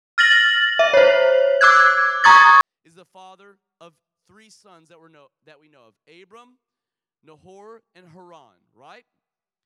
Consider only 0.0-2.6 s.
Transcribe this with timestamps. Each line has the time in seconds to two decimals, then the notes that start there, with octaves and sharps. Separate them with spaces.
0.18 F6 A6 A#6 F#7
0.79 E5
0.94 C5 C#5
1.61 D6 E6 F#6 G#6
2.24 A#5 C#6 D#6 G#6 A6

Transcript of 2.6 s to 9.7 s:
is the father of three sons that, we know, that we know of Abram, Nahor, and Haran, right?